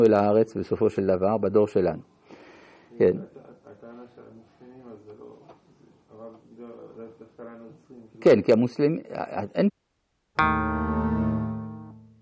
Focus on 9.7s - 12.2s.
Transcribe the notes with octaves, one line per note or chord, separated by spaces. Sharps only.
D#2 A2 D#3 A3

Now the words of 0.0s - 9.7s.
אל הארץ בסופו של דבר, בדור שלנו. כן. כן, כי המוסלמים, אין